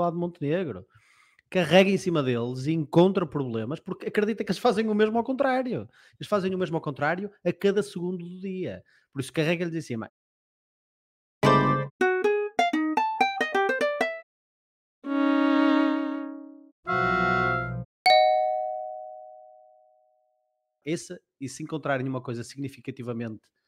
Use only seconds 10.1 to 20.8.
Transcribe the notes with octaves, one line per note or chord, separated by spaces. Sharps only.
G1 C#3 G#3 A3 C5 D5 B5
F#4
G#4
F5
D#4
A5
G5
D#5
G4
C5
D5
E5
C#4 D#4
B1 B2 F3 F#4 E5 F5
D#5 F#5